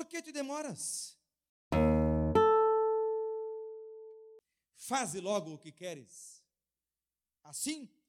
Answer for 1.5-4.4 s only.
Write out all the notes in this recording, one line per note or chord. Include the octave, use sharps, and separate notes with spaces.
D#2
A4